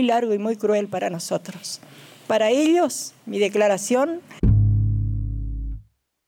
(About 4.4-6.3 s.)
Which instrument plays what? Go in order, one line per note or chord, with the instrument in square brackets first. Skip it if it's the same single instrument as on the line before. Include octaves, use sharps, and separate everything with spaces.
[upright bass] G#1 C#3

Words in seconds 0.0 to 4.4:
largo y muy cruel para nosotros. Para ellos, mi declaración